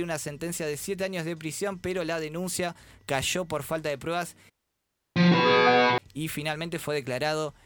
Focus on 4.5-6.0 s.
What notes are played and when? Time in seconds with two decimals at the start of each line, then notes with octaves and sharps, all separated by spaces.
5.16 F3
5.32 F#4 B4
5.45 G#4
5.66 F#5